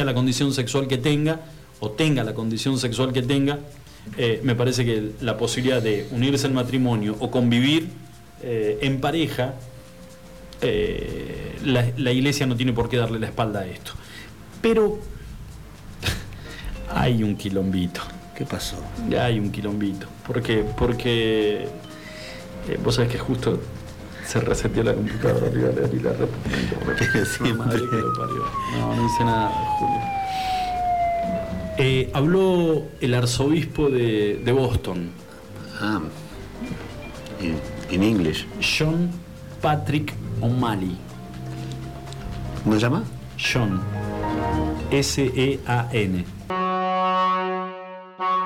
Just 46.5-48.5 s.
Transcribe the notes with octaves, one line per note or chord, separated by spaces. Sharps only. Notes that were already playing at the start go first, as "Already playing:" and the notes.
Already playing: F#3
F#3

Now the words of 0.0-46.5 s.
la condición sexual que tenga o tenga la condición sexual que tenga. eh, me parece que la posibilidad de unirse al matrimonio o convivir eh, en pareja la, la iglesia no tiene por qué darle la espalda a esto. Pero hay un quilombito. ¿Qué pasó? Hay un quilombito. ¿Por qué? Porque eh, vos sabés que justo se reseteó la computadora arriba de y la siempre. Madre que lo parió. No, no hice nada, Julio. Eh, habló el arzobispo de, de Boston. Ah. En inglés. John Patrick O'Malley. ¿Cómo se llama? John. S-E-A-N.